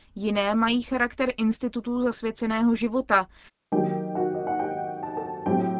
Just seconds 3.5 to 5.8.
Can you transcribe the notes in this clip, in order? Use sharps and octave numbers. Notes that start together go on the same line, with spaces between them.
D#3 F#3 A#3 D#4 G4 G5
F#4 F#5
D#5
F#5
G4 G5
A5
A4 A5
A2 F#3 C4 G4 G5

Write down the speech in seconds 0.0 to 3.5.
jiné mají charakter institutů zasvěceného života